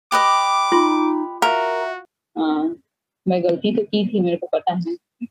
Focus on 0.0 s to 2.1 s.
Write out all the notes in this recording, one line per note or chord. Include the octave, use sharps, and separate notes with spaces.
G4 B4 D#5 D6
D#4 F4 C6
F#4 A#4 E5 F5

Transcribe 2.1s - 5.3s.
मैं गलती तो की थी, मेरे को पता है।